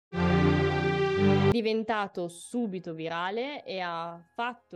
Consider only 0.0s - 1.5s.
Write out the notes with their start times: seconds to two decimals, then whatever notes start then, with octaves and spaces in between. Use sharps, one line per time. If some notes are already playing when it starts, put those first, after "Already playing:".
0.11 F2 D3 F3 G4
1.14 G2 D3 G3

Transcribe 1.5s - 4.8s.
diventato subito virale e ha fatto